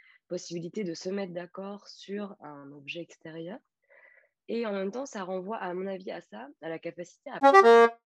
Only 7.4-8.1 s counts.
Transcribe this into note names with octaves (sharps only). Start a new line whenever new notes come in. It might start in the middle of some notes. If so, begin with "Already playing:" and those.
C#4
G4
A#3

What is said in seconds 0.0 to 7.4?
possibilité de se mettre d'accord sur un objet extérieur. Et en même temps, ça renvoie, à mon avis, à ça, à la capacité à